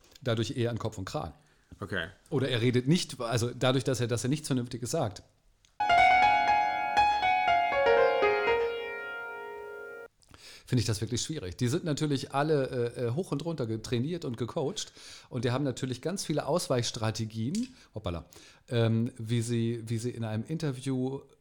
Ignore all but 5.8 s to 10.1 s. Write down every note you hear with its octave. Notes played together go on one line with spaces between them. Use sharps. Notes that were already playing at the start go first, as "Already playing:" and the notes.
Already playing: F#5 G#5
F5
F#5
F#5
G#5
G#5
G#5
F#5
F5
C#5
A#4
C5
G#4
A#4